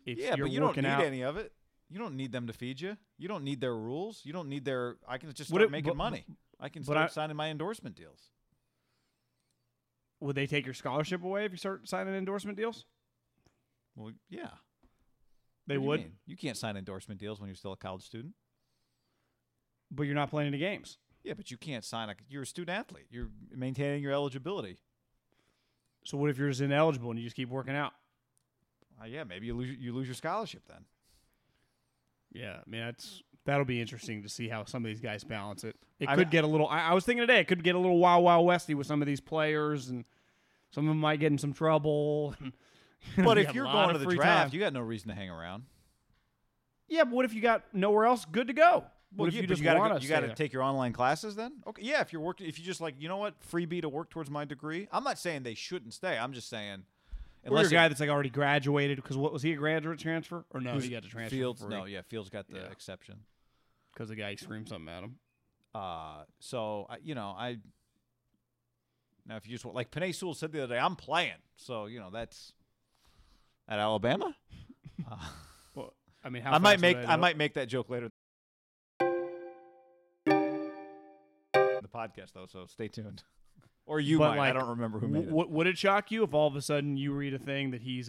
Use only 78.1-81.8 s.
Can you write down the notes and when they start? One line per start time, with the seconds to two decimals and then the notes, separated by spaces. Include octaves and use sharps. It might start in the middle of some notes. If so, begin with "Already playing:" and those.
79.00 F4 C5 G5
80.27 D#4 G4 D5 G5
81.54 G4 C5 D#5 G5